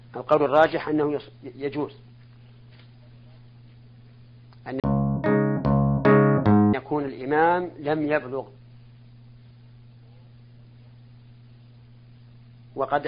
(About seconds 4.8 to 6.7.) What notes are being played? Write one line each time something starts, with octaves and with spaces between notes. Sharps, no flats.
C#2
C#3 G#3 D#4
C#2
C#3 G#3 D#4
G#2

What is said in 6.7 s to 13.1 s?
يكون الإمام لم يبلغ. وقد